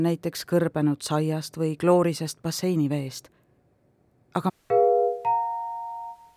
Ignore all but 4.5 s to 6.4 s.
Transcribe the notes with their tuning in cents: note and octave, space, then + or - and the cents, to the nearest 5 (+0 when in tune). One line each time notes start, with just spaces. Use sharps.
G#4 -25 B4 -35 F5 +0
F5 +40 A#5 -15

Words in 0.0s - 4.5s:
näiteks kõrbenud saiast või kloorisest basseiniveest. aga